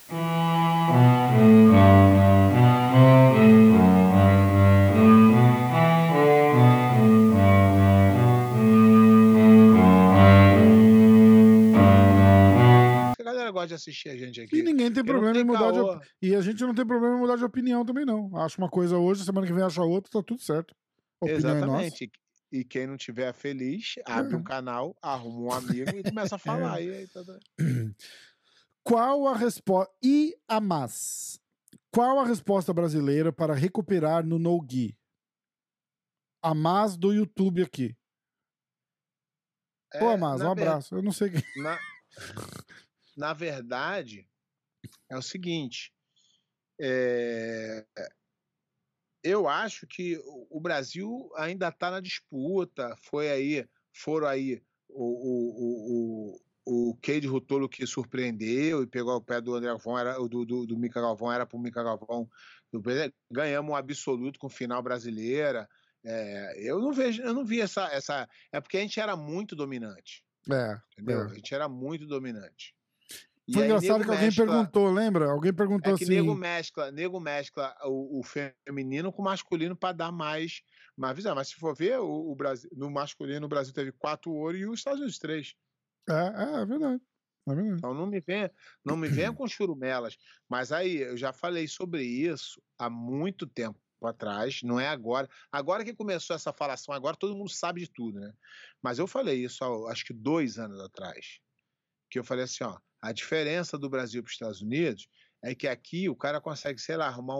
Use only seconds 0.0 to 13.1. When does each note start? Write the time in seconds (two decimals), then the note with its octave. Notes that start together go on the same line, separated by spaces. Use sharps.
0.12 E3
0.92 B2
1.32 A2
1.72 G2
2.12 G2
2.52 B2
2.92 C3
3.32 A2
3.72 F#2
4.12 G2
4.52 G2
4.92 A2
5.32 B2
5.73 E3
6.13 D3
6.53 B2
6.93 A2
7.33 G2
7.73 G2
8.13 B2
8.53 A2
9.33 A2
9.73 F#2
10.13 G2
10.53 A2
11.74 G2
12.14 G2
12.54 B2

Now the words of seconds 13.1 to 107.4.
que a galera gosta de assistir a gente aqui. E ninguém tem Porque problema tem em mudar de caô. opinião. E a gente não tem problema em mudar de opinião também, não. Acha uma coisa hoje, semana que vem acha outra, tá tudo certo. É. Exatamente. E quem não tiver feliz, abre um canal, arruma um amigo e começa a falar. E aí, tá... Qual a resposta. E a mas? Qual a resposta brasileira para recuperar no No-Gi? A mas do YouTube aqui. Ô, É, Amas, na um ver- abraço. Eu não sei. quem- Na, na verdade, é o seguinte. é, eu acho que o o Brasil ainda está na disputa. Foi aí, foram aí o, o, o, o Cade Rutolo que surpreendeu e pegou o pé do André Galvão, era, do, do, do Mica Galvão, era para o Mica Galvão. do- Ganhamos um absoluto com final brasileira. É, eu não vejo, eu não vi essa, essa. É porque a gente era muito dominante. É. Entendeu? É. A gente era muito dominante. E Foi aí, engraçado que alguém mescla- perguntou, lembra? Alguém perguntou É que assim. nego mescla, nego mescla o, o feminino com o masculino para dar mais, mais visão. Mas se for ver, o, o Brasil, no masculino, o Brasil teve quatro ouro e os Estados Unidos três. É, é, é verdade. É verdade. Então não me venha, não me venha com churumelas. Mas aí, eu já falei sobre isso há muito tempo atrás, não é agora. Agora que começou essa falação, agora todo mundo sabe de tudo, né? Mas eu falei isso há, acho que dois anos atrás. Que eu falei assim, ó, a diferença do Brasil para os Estados Unidos é que aqui o cara consegue, sei lá, arrumar